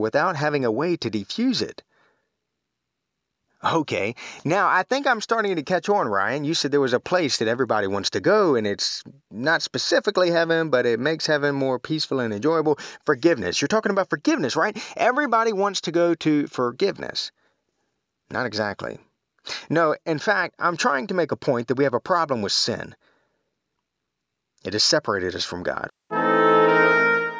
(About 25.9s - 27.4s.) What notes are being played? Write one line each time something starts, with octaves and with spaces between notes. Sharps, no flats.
E3 A3 C4 D#4 A4
A#4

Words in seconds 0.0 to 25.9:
without having a way to defuse it. Okay, now I think I'm starting to catch on, Ryan. You said there was a place that everybody wants to go, and it's not specifically heaven, but it makes heaven more peaceful and enjoyable. Forgiveness. You're talking about forgiveness, right? Everybody wants to go to forgiveness. Not exactly. No, in fact, I'm trying to make a point that we have a problem with sin. It has separated us from God.